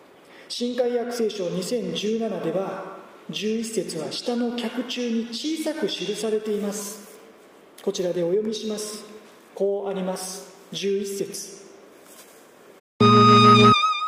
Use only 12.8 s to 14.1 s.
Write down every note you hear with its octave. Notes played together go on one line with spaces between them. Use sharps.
A#2 G#3 D#6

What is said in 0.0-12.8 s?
新海訳聖書2017では 11節は下の脚中に小さく記されています。こちらでお読みします。こうあります。11節。